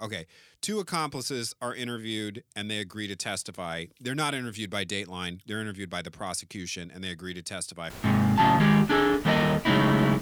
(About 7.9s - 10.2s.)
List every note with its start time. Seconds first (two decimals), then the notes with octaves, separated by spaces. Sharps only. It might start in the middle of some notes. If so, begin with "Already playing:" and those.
8.04 G#2 C3
8.38 A2 C#3 F#3 A5
8.58 D#3 G#3 G4
8.89 D4 G#4 A4
9.25 D#2 G3 A4 A#4 D#5
9.65 C#3 F#3 G#3 A3 D#4 E4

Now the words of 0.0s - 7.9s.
Okay, two accomplices are interviewed and they agree to testify. They're not interviewed by Dateline; they're interviewed by the prosecution, and they agree to testify.